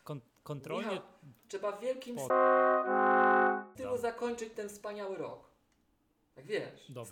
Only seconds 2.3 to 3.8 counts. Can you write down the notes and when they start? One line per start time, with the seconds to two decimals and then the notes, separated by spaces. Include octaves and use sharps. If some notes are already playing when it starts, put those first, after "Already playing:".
Already playing: C4 F#4 C5 D#5
2.84 G#3 C4 F#4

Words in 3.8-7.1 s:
stylu zakończyć ten wspaniały rok. Tak wiesz, Dobrze.